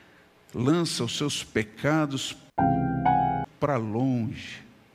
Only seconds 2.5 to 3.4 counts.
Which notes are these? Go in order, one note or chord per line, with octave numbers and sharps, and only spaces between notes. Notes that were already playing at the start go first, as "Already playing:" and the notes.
C#2 C3 E3 F5 G5
F#5 G#5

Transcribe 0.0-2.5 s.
Lança os seus pecados